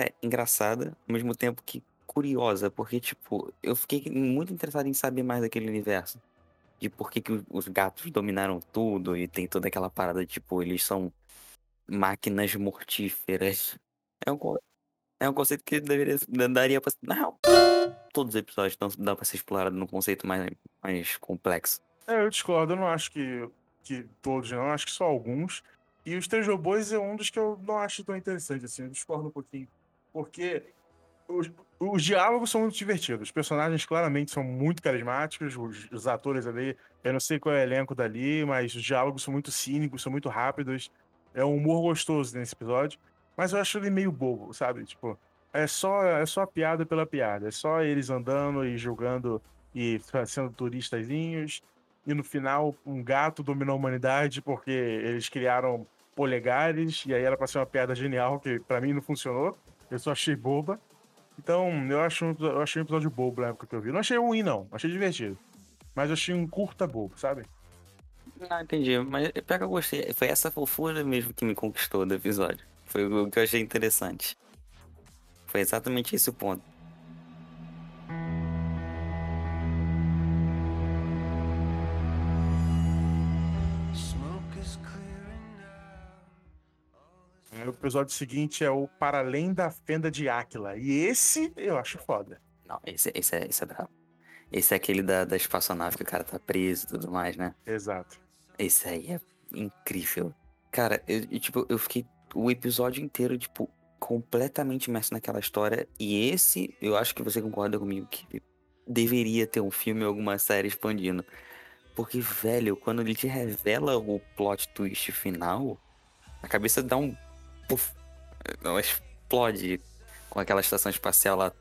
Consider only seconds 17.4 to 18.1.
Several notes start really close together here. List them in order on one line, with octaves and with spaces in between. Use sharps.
D5 F4 D#5 F#4 F5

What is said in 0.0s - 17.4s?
é engraçada, ao mesmo tempo que curiosa, porque, tipo, eu fiquei muito interessado em saber mais daquele universo. De por que, que os gatos dominaram tudo e tem toda aquela parada, tipo, eles são máquinas mortíferas. É um, é um conceito que deveria, daria pra. Na real,